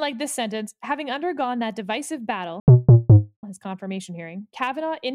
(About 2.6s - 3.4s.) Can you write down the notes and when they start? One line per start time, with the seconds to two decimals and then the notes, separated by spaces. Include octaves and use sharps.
2.68 B2
2.89 A#2
3.10 G#2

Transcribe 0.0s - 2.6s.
like this sentence, having undergone that divisive battle,